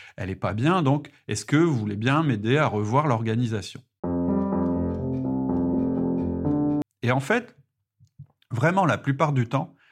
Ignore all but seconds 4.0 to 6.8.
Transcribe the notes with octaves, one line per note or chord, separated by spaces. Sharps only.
F2
G3
F2
F1
C3
C2
F2
F1
F2
F1
D3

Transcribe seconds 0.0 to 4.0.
elle est pas bien donc est-ce que vous voulez bien m'aider à revoir l'organisation?